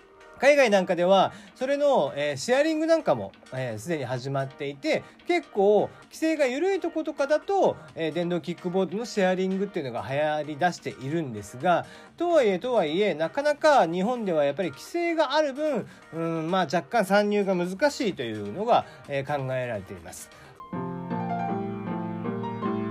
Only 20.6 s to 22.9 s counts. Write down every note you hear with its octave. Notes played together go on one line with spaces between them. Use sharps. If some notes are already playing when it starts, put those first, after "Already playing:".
Already playing: C6
C3 F3
A#2 F3 A5
G5
F5
G5
A2 G3
A2 F3
A#2 G3
A#5
A2 G3 C6